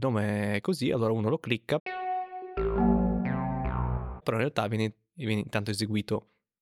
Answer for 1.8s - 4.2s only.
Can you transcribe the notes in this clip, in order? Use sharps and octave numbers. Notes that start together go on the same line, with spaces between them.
F#4
A1 G4
F#3 A#3 F#5
C3
B1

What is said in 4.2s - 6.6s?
però in realtà viene, viene intanto eseguito